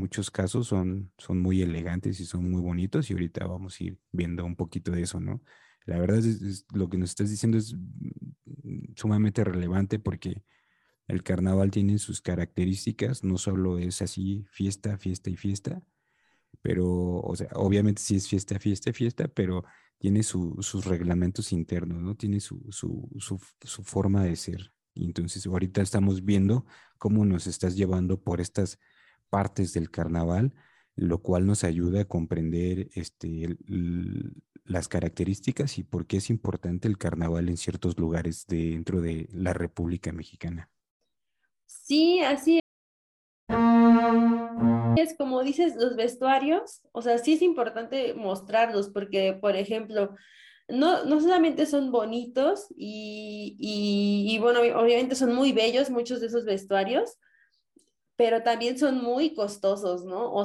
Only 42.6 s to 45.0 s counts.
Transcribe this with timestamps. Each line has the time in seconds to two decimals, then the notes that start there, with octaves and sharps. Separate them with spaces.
43.50 A#3
44.59 A#2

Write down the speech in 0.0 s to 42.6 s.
muchos casos son, son muy elegantes y son muy bonitos, y ahorita vamos a ir viendo un poquito de eso, ¿no? La verdad es, lo que nos estás diciendo es mm, sumamente relevante porque el carnaval tiene sus características, no solo es así fiesta, fiesta y fiesta, pero, o sea, obviamente sí es fiesta, fiesta, fiesta, pero tiene sus reglamentos internos, ¿no? Tiene su, forma de ser. Y entonces ahorita estamos viendo cómo nos estás llevando por estas partes del carnaval, lo cual nos ayuda a comprender este, las características y por qué es importante el carnaval en ciertos lugares dentro de la República Mexicana. Sí, así